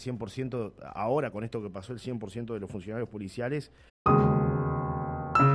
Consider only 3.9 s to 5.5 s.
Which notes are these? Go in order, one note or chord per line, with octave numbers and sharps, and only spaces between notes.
E1 D#2 C#3 G#3 D#6
C#3 E6